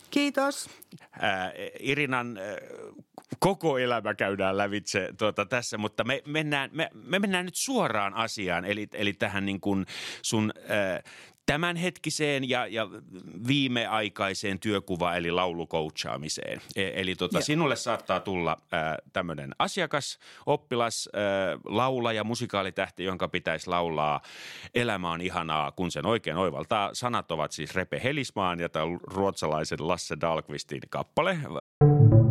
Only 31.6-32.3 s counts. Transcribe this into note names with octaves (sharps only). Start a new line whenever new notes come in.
D3
A2
A2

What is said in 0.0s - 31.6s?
Kiitos. Ää, Irinan ää, koko elämä käydään lävitse tuota, tässä, mutta me mennään, me, me mennään nyt suoraan asiaan, eli, eli tähän niin kuin sun ää, tämänhetkiseen ja, ja viimeaikaiseen työkuvaan, eli laulukoutchaamiseen. E, eli tota, sinulle saattaa tulla tämmöinen asiakas, oppilas, ää, laulaja, musikaalitähti, jonka pitäisi laulaa Elämä on ihanaa, kun sen oikein oivaltaa. Sanat ovat siis Repe Helismaan ja tämän ruotsalaisen Lasse Dahlqvistin kappale,